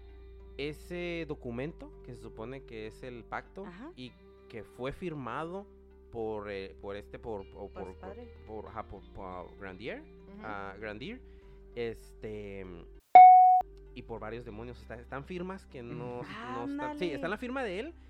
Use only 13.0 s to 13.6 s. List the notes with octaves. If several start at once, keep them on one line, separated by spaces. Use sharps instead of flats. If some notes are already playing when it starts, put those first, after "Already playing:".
F#5